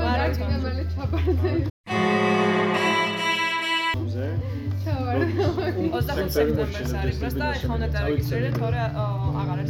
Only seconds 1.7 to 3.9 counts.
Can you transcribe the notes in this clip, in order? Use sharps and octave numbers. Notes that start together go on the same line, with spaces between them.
A2 F3 G#3 F#4
E4
E4
E4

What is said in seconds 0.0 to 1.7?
მარათონი მალე ჩაბარდა